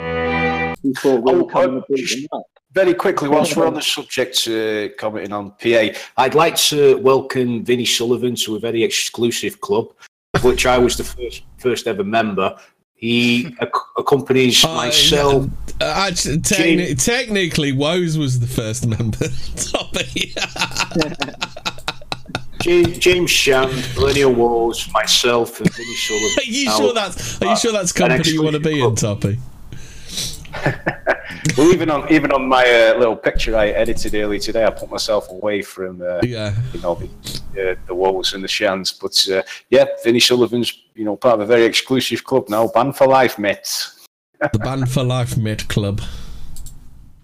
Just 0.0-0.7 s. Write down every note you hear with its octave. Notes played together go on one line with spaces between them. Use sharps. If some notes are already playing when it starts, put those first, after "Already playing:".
Already playing: E2 E3 B3
G4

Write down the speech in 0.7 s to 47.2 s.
He thought we were coming to beat up. Very quickly, whilst we're on the subject, uh, commenting on PA, I'd like to welcome Vinnie Sullivan to a very exclusive club, of which I was the first first ever member. He ac- accompanies myself. Uh, actually, techni- technically, Woes was the first member. Toppy. James, James Shand, Millennial Woes, myself, and Vinnie Sullivan. Are you Now, sure that's? Are you sure that's company you want to be in, Toppy? well, even on even on my uh, little picture I edited earlier today, I put myself away from uh, yeah, you know the uh, the Wolves and the Shans. But uh, yeah, Vinnie Sullivan's you know part of a very exclusive club now, banned for life, mate. the Band for Life Mid Club.